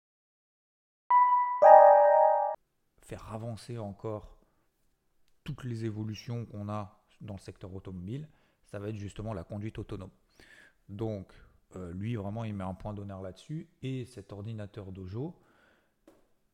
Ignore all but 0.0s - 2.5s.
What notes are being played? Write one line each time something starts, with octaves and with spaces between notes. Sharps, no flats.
B5
D5 D#5 G5 G#5 A#5